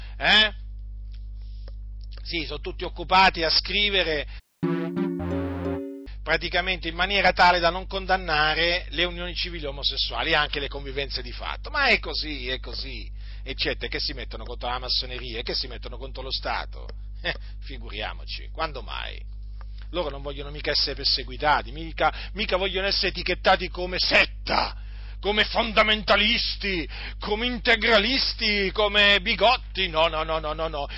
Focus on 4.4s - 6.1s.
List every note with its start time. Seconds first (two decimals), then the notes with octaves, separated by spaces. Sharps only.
4.63 E3 F3 C#4 F4
4.96 F3 G3 C#4 F4
5.19 F2
5.30 C#4 G4 C#5
5.65 C#4 G4 C#5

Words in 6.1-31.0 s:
praticamente in maniera tale da non condannare le unioni civili omosessuali e anche le convivenze di fatto. Ma è così, è così. Eccetera, che si mettono contro la massoneria che si mettono contro lo Stato. Eh, figuriamoci, quando mai? Loro non vogliono mica essere perseguitati, mica, mica vogliono essere etichettati come setta, come fondamentalisti, come integralisti, come bigotti, no, no, no, no, no, no.